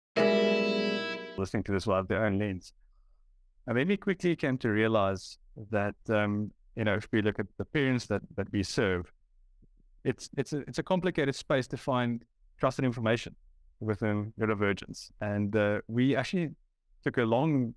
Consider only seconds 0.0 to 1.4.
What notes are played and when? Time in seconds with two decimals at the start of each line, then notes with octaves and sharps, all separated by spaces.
0.17 B1 G3 G#3 E4 A#4 E5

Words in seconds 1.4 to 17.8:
listening to this will have their own lens. And then we quickly came to realize that um, you know, if we look at the parents that, that we serve, it's it's a it's a complicated space to find trusted information within neurodivergence. And uh, we actually took a long